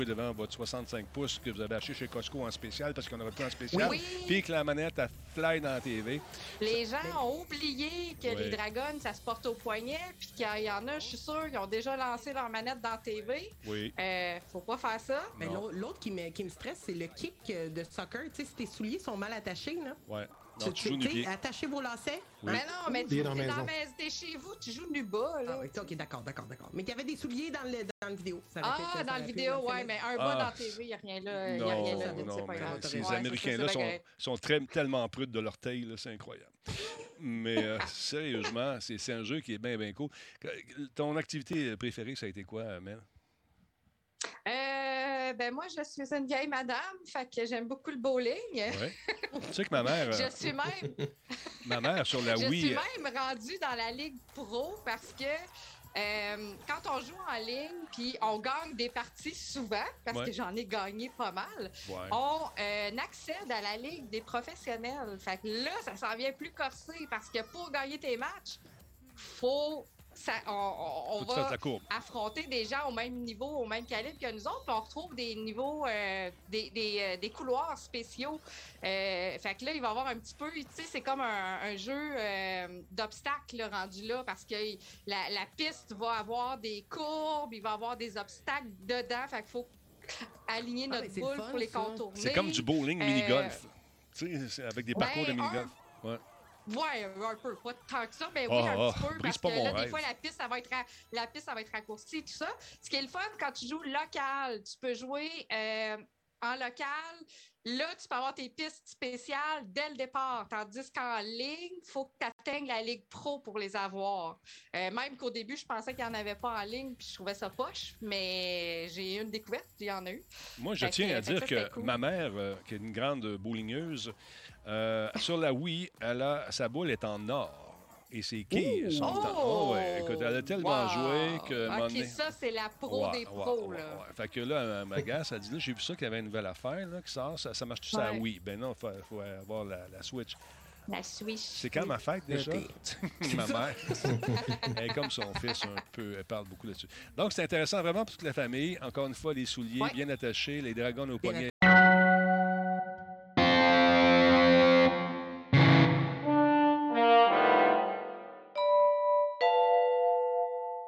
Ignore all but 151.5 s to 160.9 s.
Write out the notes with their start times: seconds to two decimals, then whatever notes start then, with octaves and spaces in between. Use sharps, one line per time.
151.62 F#3 F#5 F#6 B6
153.38 C4 F4
155.53 C#3 E3
156.24 D4
156.91 A#3
157.27 A2 D#3 G3 B3 F4
158.56 D5 B5
159.41 B4 F5 A5